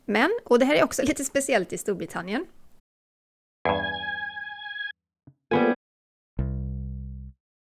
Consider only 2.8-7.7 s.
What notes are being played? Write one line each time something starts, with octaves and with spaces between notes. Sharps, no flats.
E2 G2 G#5 G#6
G3 A#3 B3 F4 A4 G#5
C2